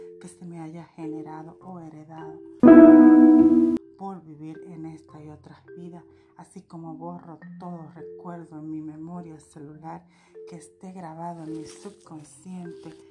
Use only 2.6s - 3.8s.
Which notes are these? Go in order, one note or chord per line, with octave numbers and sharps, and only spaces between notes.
B3 D#4 E4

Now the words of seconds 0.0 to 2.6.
que se me haya generado o heredado